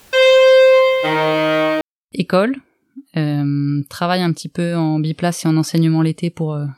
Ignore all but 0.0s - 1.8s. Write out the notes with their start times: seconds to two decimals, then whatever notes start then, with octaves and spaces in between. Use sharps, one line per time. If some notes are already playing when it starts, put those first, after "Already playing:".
0.14 C5
1.04 D#3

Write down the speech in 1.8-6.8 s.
école, travail un petit peu en biplace et en enseignement l'été pour